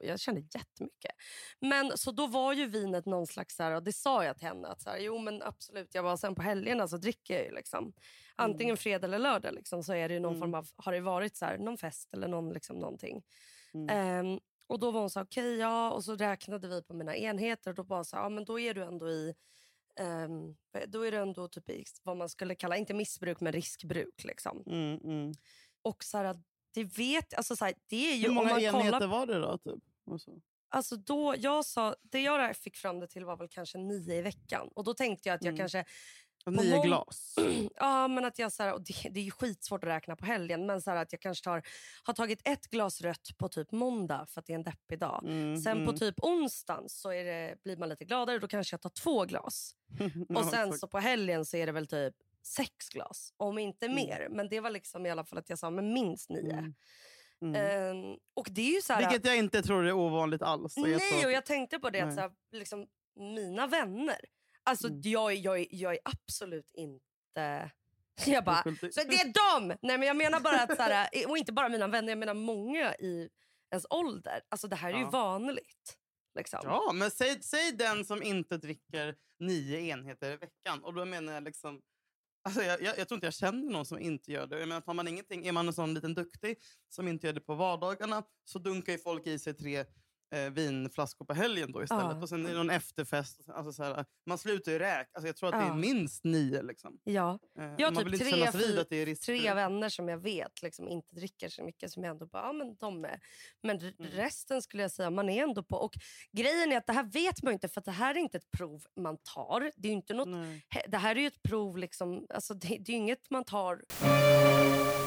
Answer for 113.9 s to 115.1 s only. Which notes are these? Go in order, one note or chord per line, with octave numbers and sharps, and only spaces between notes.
C#3 D5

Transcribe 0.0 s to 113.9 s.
Jag kände jättemycket. Men så då var ju vinet någon slags... Så här, och det sa jag till henne. Att så här, jo men absolut. Jag bara, sen på helgerna så dricker jag ju liksom. Antingen fredag eller lördag liksom, så är det ju någon Mm. form av... Har det varit så här, någon fest eller någon, liksom, någonting. Mm. Ehm, och då var hon så här, okej ja. Och så räknade vi på mina enheter. Och då bara så här, ja men då är du ändå i... ehm, då är du ändå typ i vad man skulle kalla, inte missbruk men riskbruk. Liksom. Mm, mm. Och så här, det vet, alltså så här, det är ju Hur många om man enheter kollar, var det då? Typ? Alltså då, jag sa, det jag fick fram det till var väl kanske nio i veckan. Och då tänkte jag att jag Mm. kanske, Nio glas. ja men att jag så här, och det, det är ju skitsvårt att räkna på helgen. Men så här, att jag kanske tar, har tagit ett glas rött på typ måndag för att det är en deppig dag. Mm, Sen mm. på typ onsdagen så det, blir man lite gladare. Då kanske jag tar två glas. Och sen så på helgen så är det väl typ sex glas. Om inte Mm. mer. Men det var liksom i alla fall att jag sa men minst nio. Ehm, och det är ju så här, Vilket jag inte tror är ovanligt alls. Jag Nej, tror- och jag tänkte på det att så här, liksom, mina vänner... Alltså Mm. jag, jag, jag är absolut inte... Jag bara, så det är dem! Nej men jag menar bara att, så här, och inte bara mina vänner, jag menar många i ens ålder. Alltså det här är ju Ja. vanligt. Liksom. Ja, men säg, säg den som inte dricker nio enheter i veckan. Och då menar jag liksom... Alltså jag, jag, jag tror inte jag känner någon som inte gör det. Jag menar, tar man ingenting, är man en sån liten duktig som inte gör det på vardagarna så dunkar ju folk i sig tre eh, vinflaskor på helgen då istället. Ja. Och sen är det någon efterfest. och sen- Alltså så här, man slutar ju räk. Alltså jag tror att det Ja. är minst nio. Liksom. Ja. Eh, Jag har typ tre, det. Tre vänner som jag vet liksom inte dricker så mycket som jag ändå bara, ja men de är. Men Mm. resten skulle jag säga man är ändå på. Och grejen är att det här vet man ju inte för att det här är inte ett prov man tar. Det är inte något Nej. Det här är ju ett prov, liksom, alltså det, det är inget man tar...